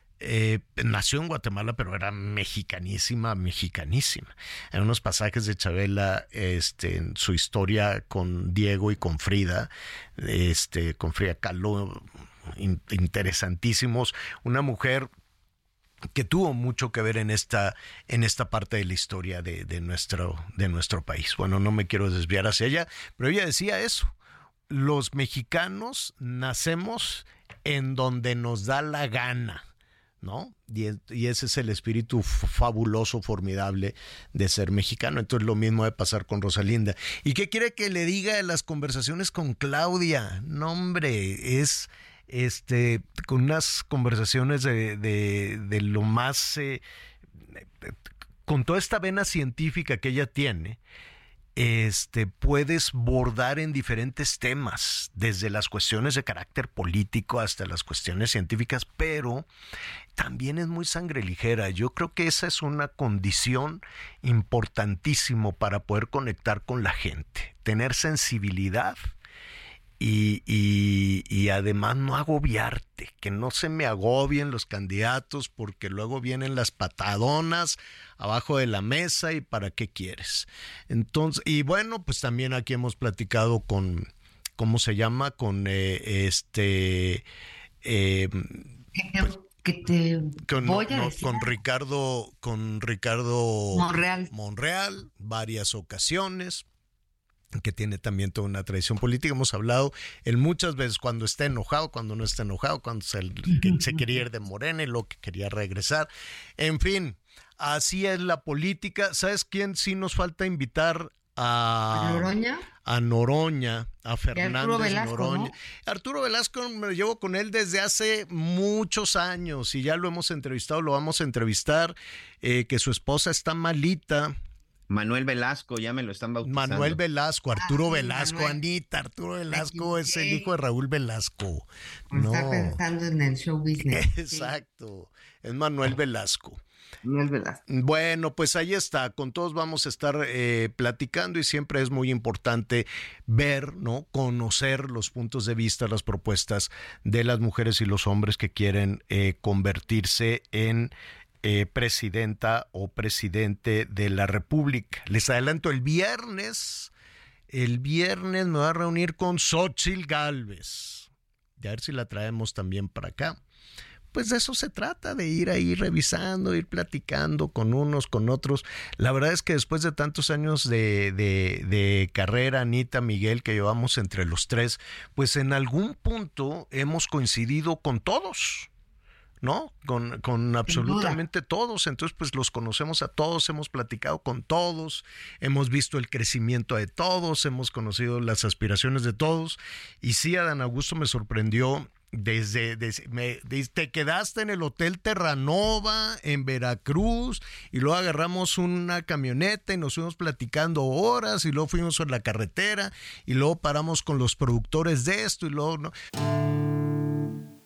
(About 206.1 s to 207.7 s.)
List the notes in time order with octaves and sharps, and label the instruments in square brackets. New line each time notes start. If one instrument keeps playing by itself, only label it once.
[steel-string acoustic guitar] A2 D3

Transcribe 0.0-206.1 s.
Eh, nació en Guatemala, pero era mexicanísima, mexicanísima. En unos pasajes de Chabela, este, en su historia con Diego y con Frida, este, con Frida Kahlo, interesantísimos. Una mujer que tuvo mucho que ver en esta, en esta parte de la historia de, de, nuestro, de nuestro país. Bueno, no me quiero desviar hacia ella, pero ella decía eso los mexicanos nacemos en donde nos da la gana. ¿no? Y, ese es el espíritu fabuloso, formidable de ser mexicano. Entonces lo mismo de pasar con Rosalinda. ¿Y qué quiere que le diga de las conversaciones con Claudia? No, hombre, es este con unas conversaciones de, de, lo más... Eh, con toda esta vena científica que ella tiene, este, puedes bordar en diferentes temas, desde las cuestiones de carácter político hasta las cuestiones científicas, pero también es muy sangre ligera. Yo creo que esa es una condición importantísimo para poder conectar con la gente, tener sensibilidad y, además no agobiarte, que no se me agobien los candidatos porque luego vienen las patadonas abajo de la mesa y para qué quieres. Entonces, y bueno, pues también aquí hemos platicado con, ¿cómo se llama? Con eh, este... Eh, con, con Ricardo con Ricardo Monreal. Monreal varias ocasiones que tiene también toda una tradición política. Hemos hablado en muchas veces cuando está enojado, cuando no está enojado, cuando se, se quería ir de Morena y lo que quería regresar. En fin, así es la política. ¿Sabes quién sí nos falta invitar a, Noroña. A Noroña, a Fernández Noroña. Arturo Velasco me llevo con él desde hace muchos años y ya lo hemos entrevistado, lo vamos a entrevistar, eh, que su esposa está malita, Manuel Velasco, ya me lo están bautizando. Manuel Velasco, Arturo ah, Velasco, Anita, Arturo Velasco es el hijo de Raúl Velasco. No. Está pensando en el show business. Exacto, es Manuel Velasco. Manuel Velasco. Bueno, pues ahí está, con todos vamos a estar eh, platicando y siempre es muy importante ver, ¿no? Conocer los puntos de vista, las propuestas de las mujeres y los hombres que quieren eh, convertirse en eh, presidenta o presidente de la República. Les adelanto, el viernes, el viernes me voy a reunir con Xochil Galvez. Y a ver si la traemos también para acá. Pues de eso se trata, de ir ahí revisando, ir platicando con unos, con otros. La verdad es que después de tantos años de, de, de carrera, Anita, Miguel, que llevamos entre los tres, pues en algún punto hemos coincidido con todos ¿no? Con, con absolutamente todos. Entonces, pues los conocemos a todos, hemos platicado con todos, hemos visto el crecimiento de todos, hemos conocido las aspiraciones de todos. Y sí, Adán Augusto me sorprendió desde, desde- me- te quedaste en el Hotel Terranova en Veracruz y luego agarramos una camioneta y nos fuimos platicando horas y luego fuimos en la carretera y luego paramos con los productores de esto y luego no,